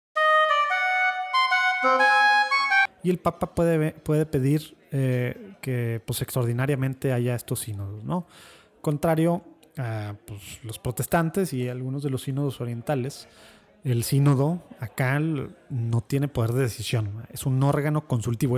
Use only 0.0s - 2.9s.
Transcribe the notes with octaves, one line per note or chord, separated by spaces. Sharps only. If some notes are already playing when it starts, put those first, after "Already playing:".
D#5
D5
F#5
C6
F#5
C4
G#5
C#6
G5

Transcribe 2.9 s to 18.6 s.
y el Papa puede, puede pedir eh, que pues extraordinariamente haya estos sínodos, ¿no? Contrario a pues, los protestantes y algunos de los sínodos orientales, el sínodo acá no tiene poder de decisión, es un órgano consultivo.